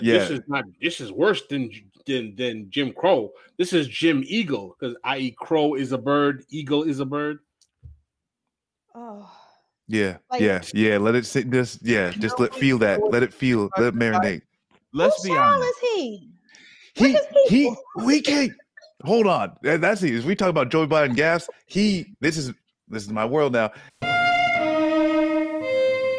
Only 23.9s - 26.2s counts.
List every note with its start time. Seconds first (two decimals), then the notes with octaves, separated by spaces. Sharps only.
24.03 F5
24.58 D#4
25.64 C5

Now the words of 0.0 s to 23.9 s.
this is not. This is worse than than than Jim Crow. This is Jim Eagle because i.e. Crow is a bird, Eagle is a bird. Oh, Yeah, Like- yeah, yeah. Let it sit. Just yeah, just let feel that. Let it feel. Let it marinate. Let's whose be honest. is he? He Look at he. We can't. Hold on. That's it. As we talk about Joe Biden gas, he. This is this is my world now.